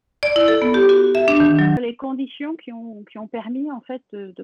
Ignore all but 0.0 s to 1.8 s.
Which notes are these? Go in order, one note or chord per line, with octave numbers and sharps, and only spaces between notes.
D5
E4
A4
B3
G4
F#4
E5
D4
D#3
F#3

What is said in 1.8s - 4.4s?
les conditions qui ont, permis en fait de